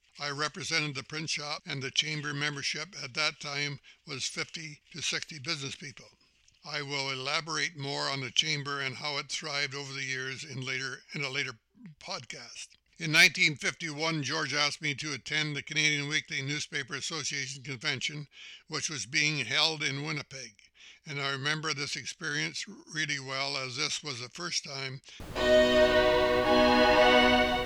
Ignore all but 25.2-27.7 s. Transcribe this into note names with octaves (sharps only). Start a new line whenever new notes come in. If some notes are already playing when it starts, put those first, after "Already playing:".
B3 D#4 F#4 D#5
B4
B3 D#4 F#4 G#5
F#5